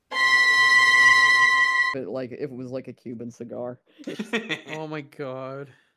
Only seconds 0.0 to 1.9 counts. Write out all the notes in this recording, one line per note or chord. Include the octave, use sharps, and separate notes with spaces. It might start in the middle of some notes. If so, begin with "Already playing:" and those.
C6 B6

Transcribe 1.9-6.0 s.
it like if it was like a Cuban cigar. Oh my god.